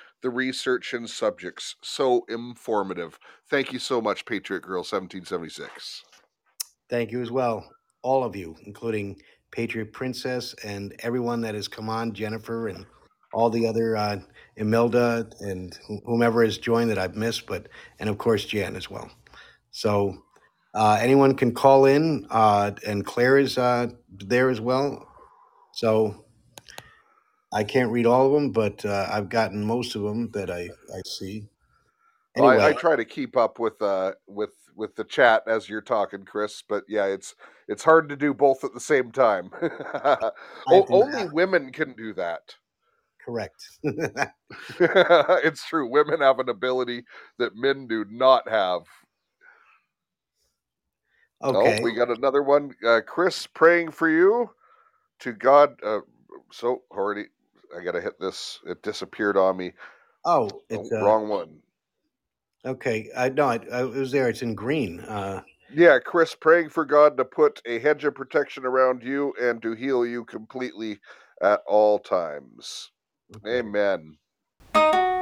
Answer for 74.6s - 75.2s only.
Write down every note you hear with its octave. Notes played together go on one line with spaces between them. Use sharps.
D#4 D#6
F#4